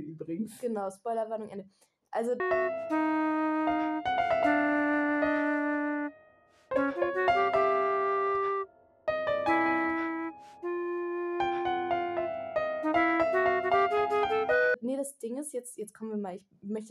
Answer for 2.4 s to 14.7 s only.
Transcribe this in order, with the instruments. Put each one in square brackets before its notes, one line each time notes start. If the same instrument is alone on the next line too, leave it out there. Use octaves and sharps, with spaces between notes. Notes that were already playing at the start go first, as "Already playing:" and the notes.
Already playing: [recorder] F#4 [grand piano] F5
[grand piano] E5
[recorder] D#4
[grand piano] F5
F#5
F5
E5
[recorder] D4 [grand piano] F5
[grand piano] D#5
C5
[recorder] C#4 [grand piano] C#5
[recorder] F4
[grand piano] C#5
[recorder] F#4
[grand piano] F5
[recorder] G4
[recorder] G4 [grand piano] E5
[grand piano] D#5
D5
[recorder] E4 [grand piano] G#5
[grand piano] G#5
[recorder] F4
[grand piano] G5
F#5
F5
E5
D#5
[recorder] D#4
[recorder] E4 [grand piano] F5
[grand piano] E5
[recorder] F#4
[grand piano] F5
[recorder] F#4
[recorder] G4 [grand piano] F5
[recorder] G#4
[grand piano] G#5
[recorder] G#4
[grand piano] G5
[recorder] A4
[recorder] B4 [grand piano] D#5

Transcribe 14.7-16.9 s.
nee, das Ding ist jetzt, jetzt kommen wir mal, ich möchte